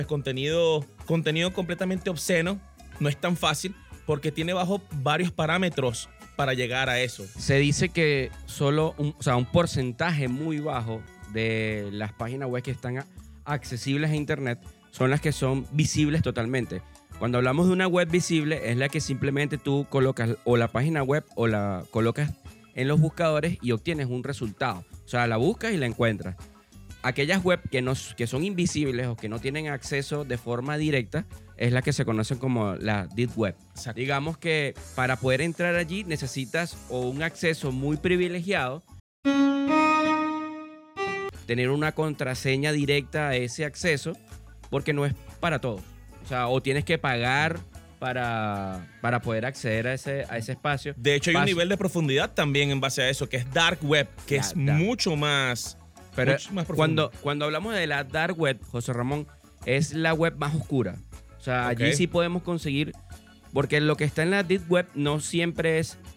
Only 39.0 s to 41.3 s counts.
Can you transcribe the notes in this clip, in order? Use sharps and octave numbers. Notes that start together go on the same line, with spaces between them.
C#4
D#4
G4